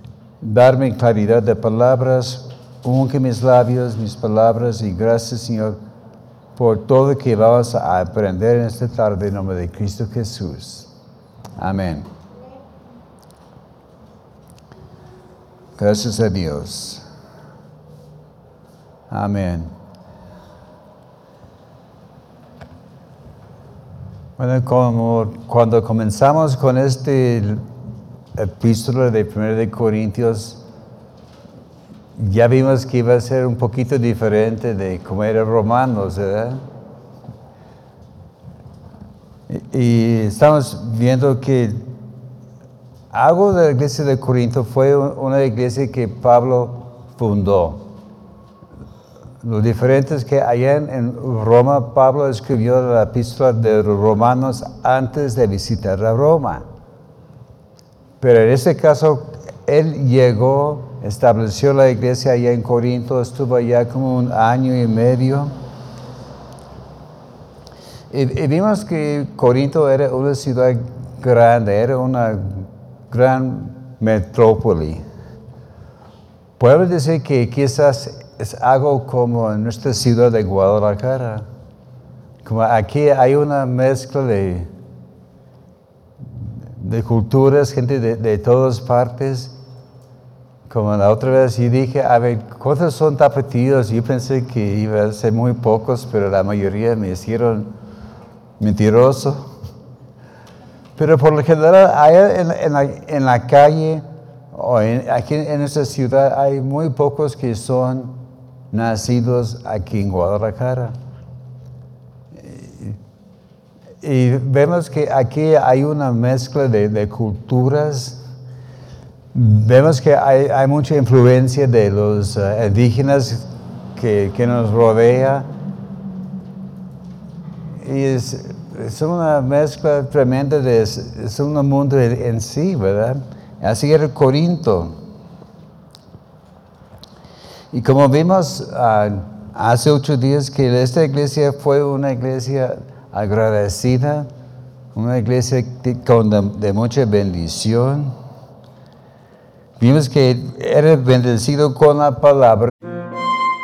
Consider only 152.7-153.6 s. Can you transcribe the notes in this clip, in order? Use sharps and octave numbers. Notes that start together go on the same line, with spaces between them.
A#2 F3
C6